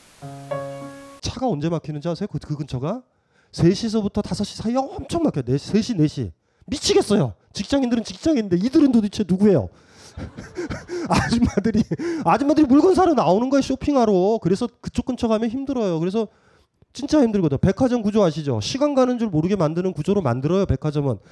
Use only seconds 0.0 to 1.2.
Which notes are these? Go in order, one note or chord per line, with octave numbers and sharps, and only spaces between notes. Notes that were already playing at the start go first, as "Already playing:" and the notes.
C#3
C#3 C#5
C#4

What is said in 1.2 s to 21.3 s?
차가 언제 막히는지 아세요? 그, 그 근처가? 3시서부터 5시 사이 엄청 막혀요. 4시, 3시 4시 미치겠어요. 직장인들은 직장인인데 이들은 도대체 누구예요? 아줌마들이 아줌마들이 물건 사러 나오는 거예요 쇼핑하러. 그래서 그쪽 근처 가면 힘들어요. 그래서 진짜 힘들거든. 백화점 구조 아시죠? 시간 가는 줄 모르게 만드는 구조로 만들어요. 백화점은.